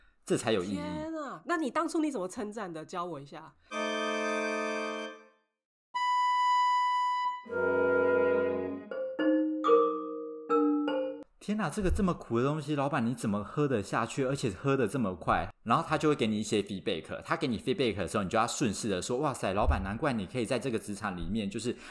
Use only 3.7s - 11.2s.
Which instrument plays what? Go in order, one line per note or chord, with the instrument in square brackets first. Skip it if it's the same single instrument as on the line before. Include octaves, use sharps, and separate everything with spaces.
[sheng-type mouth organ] A3 D#4 C5 D6 D#6 G6
[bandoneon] B5
[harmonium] F#2 [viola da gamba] G#3 [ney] A#4 [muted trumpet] B4
[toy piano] C5
D#4 C5
A#4 C5 D6 D#6
D4 A#4 E6
C5 A5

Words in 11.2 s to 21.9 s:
天哪，这个这么苦的东西，老板你怎么喝得下去？而且喝得这么快，然后他就会给你一些 feedback。他给你 feedback 的时候，你就要顺势的说：“哇塞，老板，难怪你可以在这个职场里面，就是